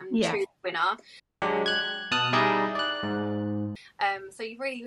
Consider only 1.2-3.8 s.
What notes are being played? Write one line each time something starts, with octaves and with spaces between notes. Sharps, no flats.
F#3 G#3 D4 G4
F#6 G#6
B2 A5 D#6 F6 F#6
G3 D#4 E4 G#4 D5 D#5
D5 F#6
G#2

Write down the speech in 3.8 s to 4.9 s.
Um, so you really